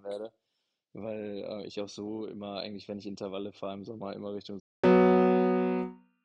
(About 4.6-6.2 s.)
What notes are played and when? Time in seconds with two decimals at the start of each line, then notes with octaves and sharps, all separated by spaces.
4.83 F#3 B3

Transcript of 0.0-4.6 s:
werde. Weil äh, ich auch so immer, eigentlich, wenn ich Intervalle fahre im Sommer, immer Richtung